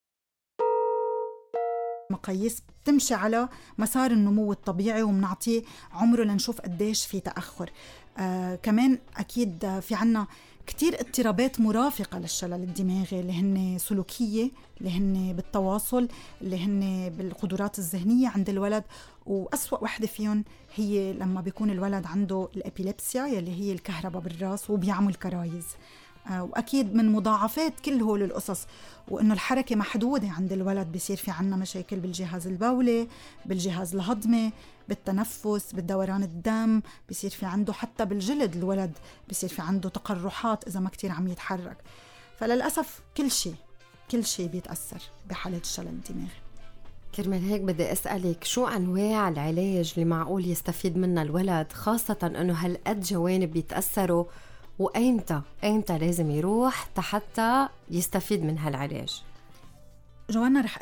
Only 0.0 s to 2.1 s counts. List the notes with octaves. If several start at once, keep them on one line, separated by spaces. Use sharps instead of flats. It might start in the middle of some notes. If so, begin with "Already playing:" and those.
A4 B4 A#5
A#4 F5